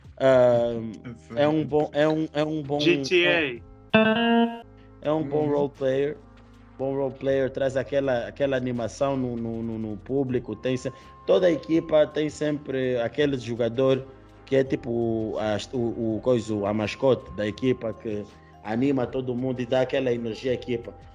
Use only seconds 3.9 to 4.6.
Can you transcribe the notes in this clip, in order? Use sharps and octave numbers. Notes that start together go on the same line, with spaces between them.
A3
A3
A#3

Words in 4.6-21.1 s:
é um bom Uhum. role player. Bom role player, traz aquela, aquela animação no, no, no- no público. Tem, se- toda a equipa tem sempre aquele jogador que é tipo a, o, o coisa, a mascote da equipa que anima todo mundo e dá aquela energia à equipa.